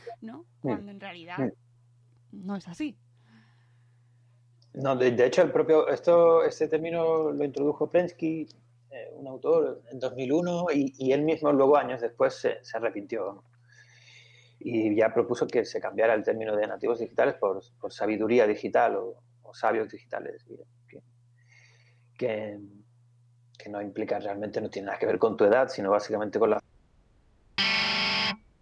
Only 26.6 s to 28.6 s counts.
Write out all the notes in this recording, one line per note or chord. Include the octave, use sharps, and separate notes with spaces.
G3 A3